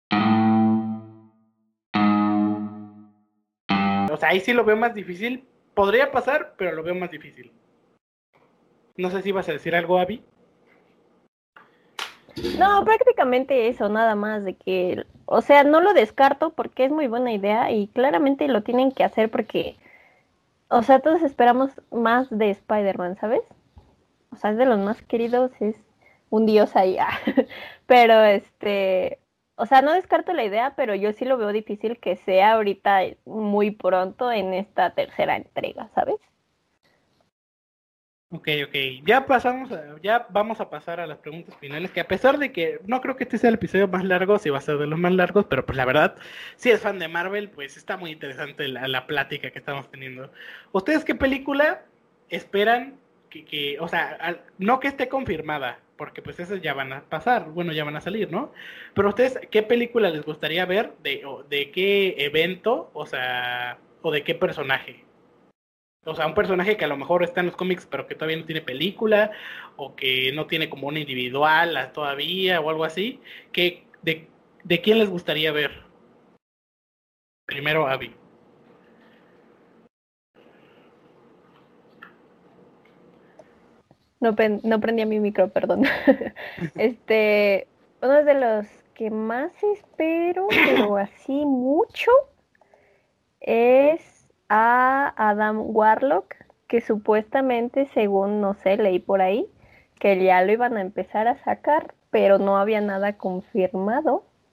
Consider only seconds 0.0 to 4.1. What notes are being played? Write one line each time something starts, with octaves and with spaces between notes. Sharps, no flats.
G#2
A2
G#2
G2